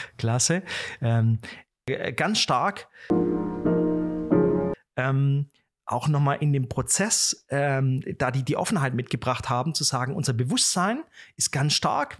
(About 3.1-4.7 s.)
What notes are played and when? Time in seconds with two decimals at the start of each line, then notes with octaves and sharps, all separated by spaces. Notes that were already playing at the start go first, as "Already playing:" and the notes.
Already playing: G#2 F3 A#3 D4 F4
3.65 F3 A#3 D#4
4.31 F#2 C#3 F3 G#3 C#4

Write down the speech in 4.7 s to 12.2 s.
Ähm, auch nochmal in dem Prozess, ähm, da die die Offenheit mitgebracht haben, zu sagen, unser Bewusstsein ist ganz stark.